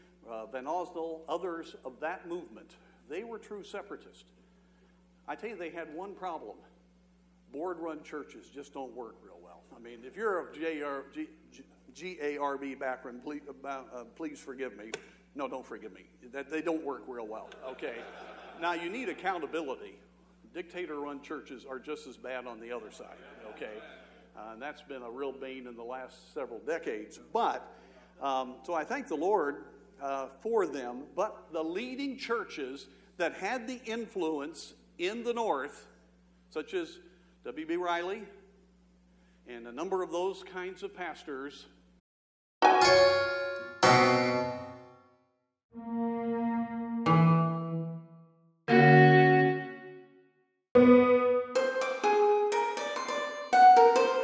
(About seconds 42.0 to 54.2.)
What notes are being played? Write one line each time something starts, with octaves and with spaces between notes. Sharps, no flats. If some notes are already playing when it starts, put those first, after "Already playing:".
F#4 G#5
F4 C#5
B2 B3 C4 F#4
A#3
E3
D3 A#3 C#4 F#4
B3
C5
D6
G#4
A#4
D5
C6
D5
F#5
A#4
C5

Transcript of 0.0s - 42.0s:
uh, Van Osdel, others of that movement. They were true separatists. I tell you, they had one problem board run churches just don't work real well. I mean, if you're of GARB background, please, uh, please forgive me. No, don't forgive me. That they don't work real well. Okay. now you need accountability. Dictator run churches are just as bad on the other side. Okay. Uh, and that's been a real bane in the last several decades. But, um, so I thank the Lord uh, for them. But the leading churches that had the influence in the North, such as W.B. Riley and a number of those kinds of pastors,